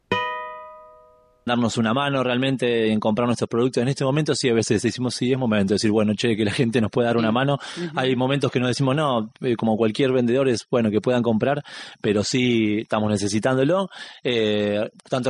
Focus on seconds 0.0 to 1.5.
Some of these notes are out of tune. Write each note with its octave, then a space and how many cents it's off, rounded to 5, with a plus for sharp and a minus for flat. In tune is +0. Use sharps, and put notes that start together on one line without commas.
B4 +0 D#5 +0